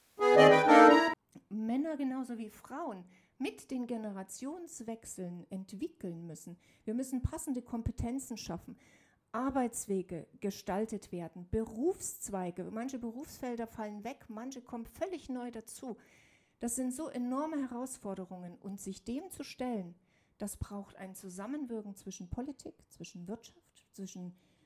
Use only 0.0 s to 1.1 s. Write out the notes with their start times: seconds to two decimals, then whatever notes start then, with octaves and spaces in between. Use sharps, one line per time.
0.20 B3 G#4
0.36 D#3 C4 G#4 D5 D#5
0.50 B4 G5
0.67 A#3 D4 D#4 A4 A#4
0.89 E4 A#5